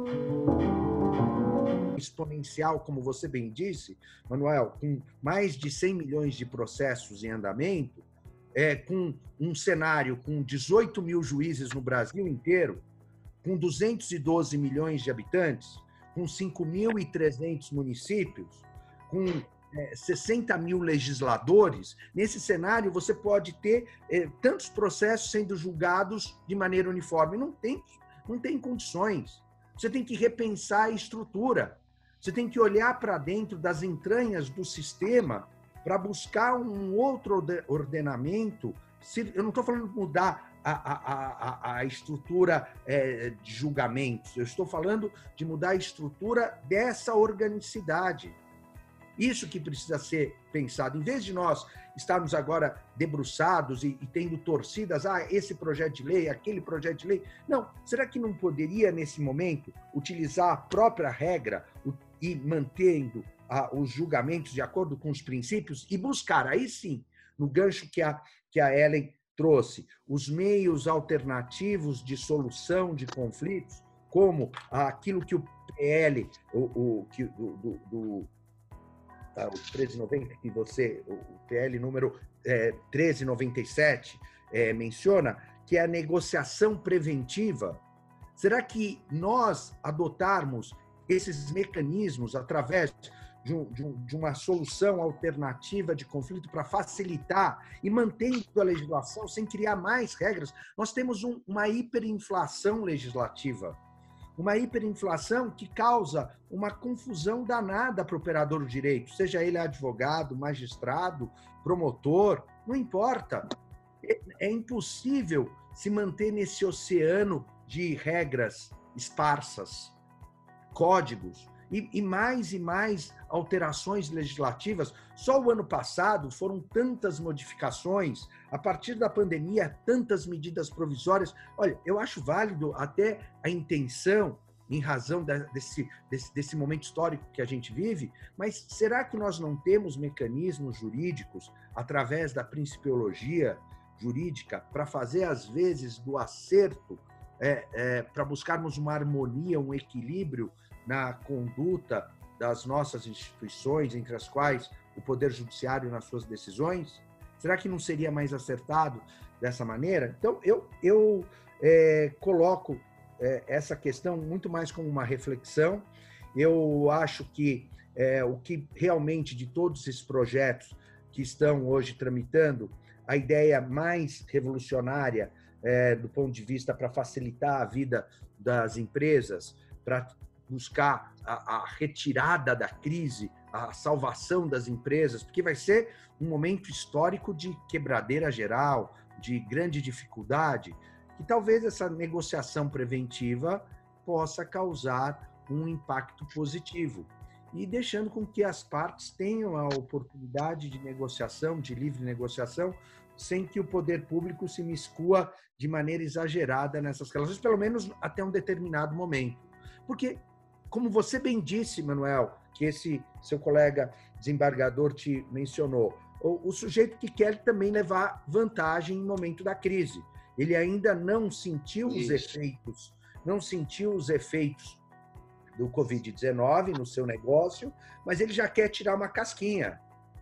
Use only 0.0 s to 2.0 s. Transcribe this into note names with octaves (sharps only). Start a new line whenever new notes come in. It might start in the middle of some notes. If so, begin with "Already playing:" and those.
Already playing: B3
D3
D3
E2
G3
D3
G3
A#2
B3
C#4
F#3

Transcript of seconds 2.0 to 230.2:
exponencial, como você bem disse, Manuel, com mais de 100 milhões de processos em andamento, é, com um cenário com 18 mil juízes no Brasil inteiro, com 212 milhões de habitantes, com 5.300 municípios, com é, 60 mil legisladores, nesse cenário você pode ter é, tantos processos sendo julgados de maneira uniforme. Não tem, não tem condições. Você tem que repensar a estrutura. Você tem que olhar para dentro das entranhas do sistema para buscar um outro ordenamento. Eu não estou falando de mudar a, a, a, a estrutura é, de julgamentos, eu estou falando de mudar a estrutura dessa organicidade. Isso que precisa ser pensado. Em vez de nós estarmos agora debruçados e, e, tendo torcidas, ah, esse projeto de lei, aquele projeto de lei. Não, será que não poderia, nesse momento, utilizar a própria regra e mantendo a, os julgamentos de acordo com os princípios e buscar, aí sim, no gancho que a, que a Ellen trouxe, os meios alternativos de solução de conflitos, como aquilo que o PL, o, o, que, do, do tá, o 1390, que você, o PL número é, 1397, é, menciona, que é a negociação preventiva. Será que nós adotarmos esses mecanismos através de, de, um, de uma solução alternativa de conflito para facilitar e mantendo a legislação sem criar mais regras, nós temos um, uma hiperinflação legislativa. Uma hiperinflação que causa uma confusão danada para o operador do direito, seja ele advogado, magistrado, promotor, não importa. É, é impossível se manter nesse oceano de regras esparsas, códigos, e, e, mais e mais alterações legislativas. Só o ano passado foram tantas modificações, a partir da pandemia, tantas medidas provisórias. Olha, eu acho válido até a intenção, em razão desse, desse, desse momento histórico que a gente vive, mas será que nós não temos mecanismos jurídicos, através da principiologia jurídica, para fazer, às vezes, do acerto, é, é, para buscarmos uma harmonia, um equilíbrio na conduta das nossas instituições, entre as quais o Poder Judiciário nas suas decisões? Será que não seria mais acertado dessa maneira? Então, eu, eu é, coloco é, essa questão muito mais como uma reflexão. Eu acho que é, o que realmente de todos esses projetos que estão hoje tramitando, a ideia mais revolucionária é, do ponto de vista para facilitar a vida das empresas, para buscar a, a, retirada da crise, a salvação das empresas, porque vai ser um momento histórico de quebradeira geral, de grande dificuldade, que talvez essa negociação preventiva possa causar um impacto positivo e deixando com que as partes tenham a oportunidade de negociação, de livre negociação, sem que o poder público se miscua de maneira exagerada nessas relações, pelo menos até um determinado momento. Porque, como você bem disse, Manuel, que esse seu colega desembargador te mencionou, o, o sujeito que quer também levar vantagem em momento da crise. Ele ainda não sentiu Isso. os efeitos, não sentiu os efeitos do Covid-19 no seu negócio, mas ele já quer tirar uma casquinha.